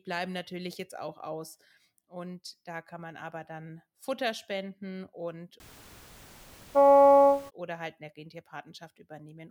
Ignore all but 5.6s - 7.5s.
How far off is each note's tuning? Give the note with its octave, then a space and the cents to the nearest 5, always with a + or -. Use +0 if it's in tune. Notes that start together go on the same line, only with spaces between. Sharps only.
C#4 +15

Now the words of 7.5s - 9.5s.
oder halt eine Rentierpatenschaft übernehmen